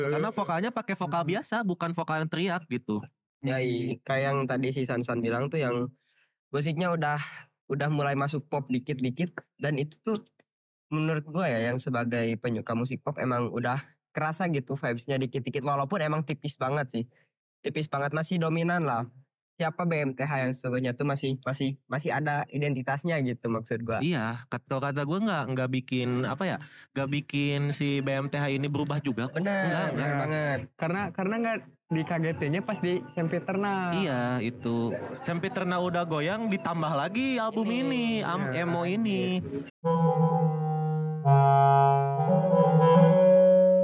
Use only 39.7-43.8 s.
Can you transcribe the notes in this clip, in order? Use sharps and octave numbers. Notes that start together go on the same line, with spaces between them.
E3
E3
D#3
E3
D#3
C#3
D#3
F#3
F#3
E3
D#3
E3
F#3